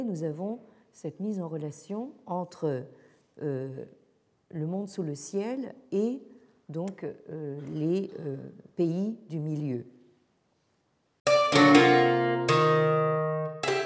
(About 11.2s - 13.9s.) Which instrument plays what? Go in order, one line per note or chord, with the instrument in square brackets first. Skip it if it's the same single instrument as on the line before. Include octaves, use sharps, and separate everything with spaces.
[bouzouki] D5
[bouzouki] A#2 F#3 [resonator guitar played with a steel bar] D3 D4 A4
[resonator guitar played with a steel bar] C3 F4 F#5 [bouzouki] A#3
[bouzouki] D#3
[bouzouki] G4 E5 [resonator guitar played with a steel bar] G#4